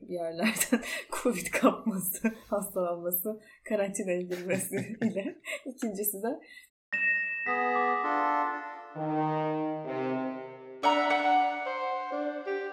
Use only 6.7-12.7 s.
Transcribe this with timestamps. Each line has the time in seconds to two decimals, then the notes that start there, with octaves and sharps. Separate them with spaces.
6.93 A#6 E7
7.46 B3 G#4 B6
7.75 D6
8.03 D4 F4 A4
8.95 D#3
9.85 C3
10.83 D4 E5 F#5 A#5
11.10 F#5
11.66 C5
12.12 D4
12.46 G4